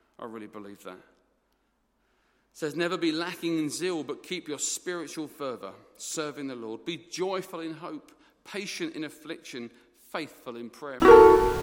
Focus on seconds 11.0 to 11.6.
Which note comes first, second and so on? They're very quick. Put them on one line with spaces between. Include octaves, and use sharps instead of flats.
E4 F#4 A#4 A4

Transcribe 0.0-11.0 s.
I really believe that says, Never be lacking in zeal, but keep your spiritual fervor, serving the Lord. Be joyful in hope, patient in affliction, faithful in prayer.